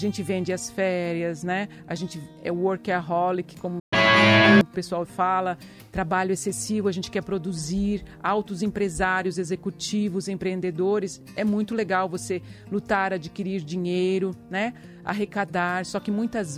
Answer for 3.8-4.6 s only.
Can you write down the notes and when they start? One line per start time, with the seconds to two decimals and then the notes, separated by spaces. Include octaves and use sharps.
3.93 F#3 C#4 E4 C#5
4.14 G#3 F#4 G#4
4.44 C#2 G#2 G3